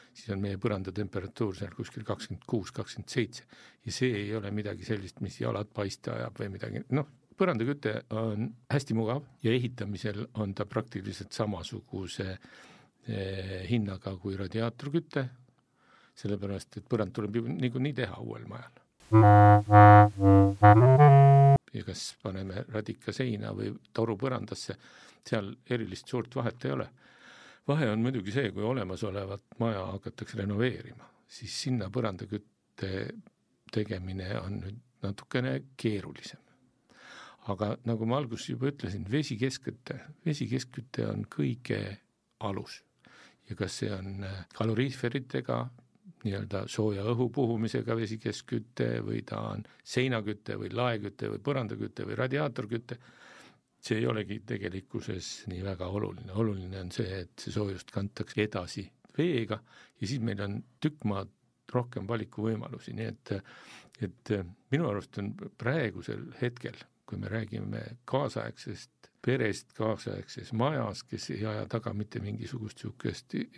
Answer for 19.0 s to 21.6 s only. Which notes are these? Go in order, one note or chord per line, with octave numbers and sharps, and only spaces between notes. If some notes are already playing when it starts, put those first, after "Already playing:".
A2
G#2
G#2
G2
G#2
A2
B2
C3
D3
C#3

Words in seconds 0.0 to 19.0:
siis on meie põrandatemperatuur seal kuskil kakskümmend kuus, kakskümmend seitse. ja see ei ole midagi sellist, mis jalad paista ajab või midagi, noh, põrandaküte on hästi mugav ja ehitamisel on ta praktiliselt samasuguse eh, hinnaga kui radiaatorküte, sellepärast et põrand tuleb ju niikuinii teha uuel majal